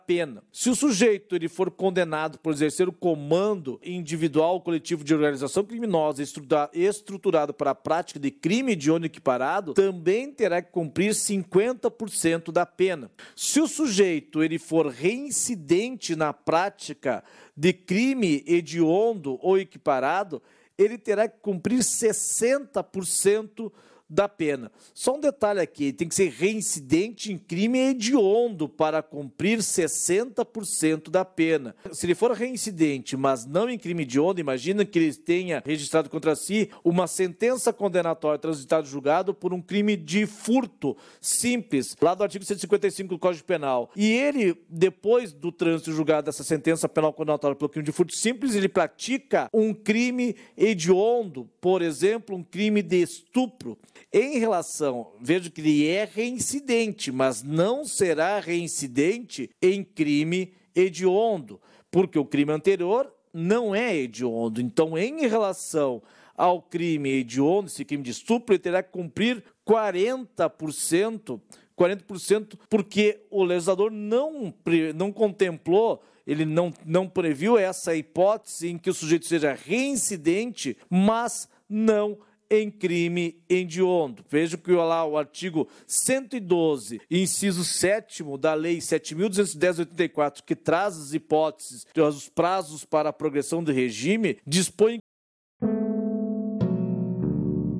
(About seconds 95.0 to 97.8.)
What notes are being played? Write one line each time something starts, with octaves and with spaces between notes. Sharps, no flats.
G#3 A3 B3
B2 F3 F#3
D2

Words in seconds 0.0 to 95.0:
pena. Se o sujeito ele for condenado por exercer o comando individual ou coletivo de organização criminosa estruturado para a prática de crime de ônibus equiparado, também terá que cumprir 50% da pena. Se o sujeito ele for reincidente na prática de crime hediondo ou equiparado, ele terá que cumprir 60% da pena. Só um detalhe aqui: tem que ser reincidente em crime hediondo para cumprir 60% da pena. Se ele for reincidente, mas não em crime hediondo, imagina que ele tenha registrado contra si uma sentença condenatória transitada julgado por um crime de furto simples, lá do artigo 155 do Código Penal. E ele, depois do trânsito julgado dessa sentença penal condenatória pelo crime de furto simples, ele pratica um crime hediondo, por exemplo, um crime de estupro. Em relação, vejo que ele é reincidente, mas não será reincidente em crime hediondo, porque o crime anterior não é hediondo. Então, em relação ao crime hediondo, esse crime de estupro, ele terá que cumprir 40%, 40%, porque o legislador não, não contemplou ele não, não previu essa hipótese em que o sujeito seja reincidente, mas não em crime hediondo. Veja que lá o artigo 112, inciso 7 da Lei 7.210-84, que traz as hipóteses, os prazos para a progressão do regime, dispõe